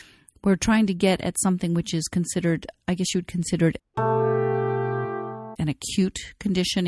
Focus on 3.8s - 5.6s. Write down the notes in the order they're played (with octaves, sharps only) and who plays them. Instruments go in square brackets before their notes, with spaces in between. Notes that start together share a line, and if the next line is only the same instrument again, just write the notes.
[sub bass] B2 [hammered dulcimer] A3 [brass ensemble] F4 G4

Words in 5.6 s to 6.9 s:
an acute condition.